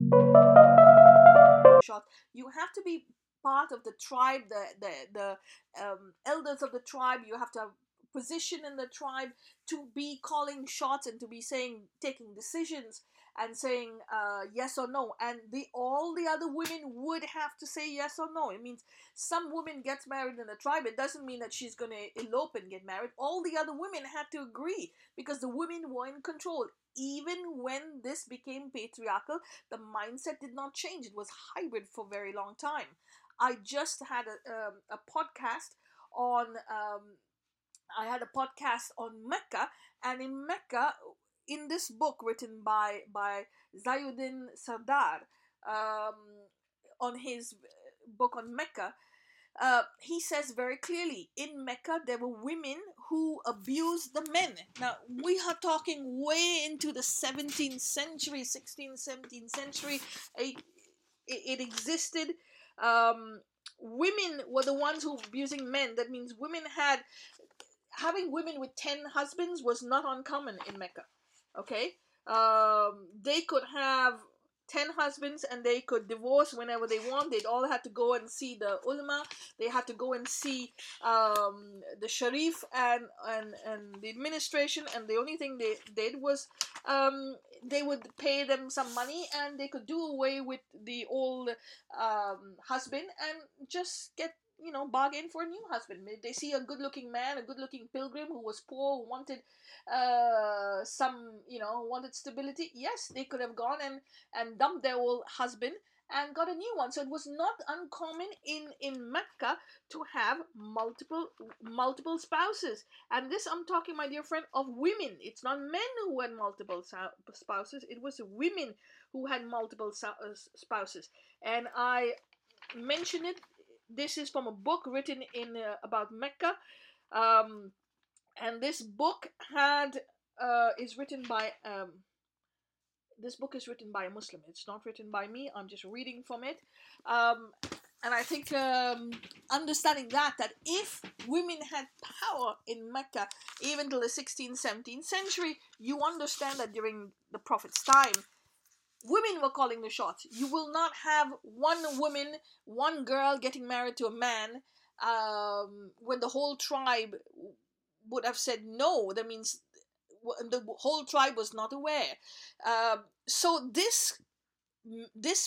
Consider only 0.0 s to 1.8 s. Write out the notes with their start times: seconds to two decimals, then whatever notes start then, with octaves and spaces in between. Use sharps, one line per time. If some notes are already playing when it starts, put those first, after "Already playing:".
Already playing: C#3 F#3 A#3
0.12 B4 C#5
0.35 D5 E5
0.56 D#5 F5
0.78 E5
0.87 F5
0.97 E5
1.06 F5
1.16 E5
1.26 F5
1.35 D5 E5
1.65 C5 D5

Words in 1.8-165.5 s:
shots. You have to be part of the tribe, the the the um, elders of the tribe. You have to have position in the tribe to be calling shots and to be saying taking decisions and saying uh, yes or no and the all the other women would have to say yes or no. It means some woman gets married in the tribe it doesn't mean that she's going to elope and get married. All the other women had to agree because the women were in control. Even when this became patriarchal the mindset did not change. It was hybrid for a very long time. I just had a, um, a podcast on um, I had a podcast on Mecca, and in Mecca, in this book written by by Ziauddin Sardar, um, on his book on Mecca, uh, he says very clearly in Mecca there were women who abused the men. Now we are talking way into the 17th century, 16th, 17th century. It, it, it existed. Um, women were the ones who were abusing men. That means women had having women with 10 husbands was not uncommon in Mecca. Okay? Um, they could have 10 husbands and they could divorce whenever they want. They'd all had to go and see the ulama. They had to go and see um, the sharif and, and, and the administration. And the only thing they did was um, they would pay them some money and they could do away with the old um, husband and just get you know, bargain for a new husband. They see a good looking man, a good looking pilgrim who was poor, wanted uh, some, you know, wanted stability. Yes, they could have gone and, and dumped their old husband and got a new one. So it was not uncommon in, in Mecca to have multiple multiple spouses. And this I'm talking, my dear friend, of women. It's not men who had multiple spouses. It was women who had multiple uh, spouses. And I mention it this is from a book written in uh, about Mecca, um, and this book had uh, is written by um, this book is written by a Muslim. It's not written by me. I'm just reading from it. Um, and I think um, understanding that that if women had power in Mecca even till the 16th, 17th century, you understand that during the Prophet's time, women were calling the shots. You will not have one woman, one girl getting married to a man um, when the whole tribe would have said no. That means the whole tribe was not aware. Um, so this this